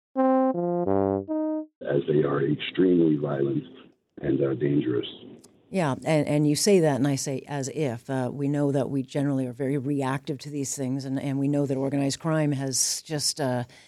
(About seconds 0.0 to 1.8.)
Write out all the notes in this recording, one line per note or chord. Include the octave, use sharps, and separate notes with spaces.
C4
F3
G2
D#4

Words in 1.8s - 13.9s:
as they are extremely violent and uh, dangerous. Yeah, and, and you say that, and I say as if. Uh, we know that we generally are very reactive to these things, and, and we know that organized crime has just uh,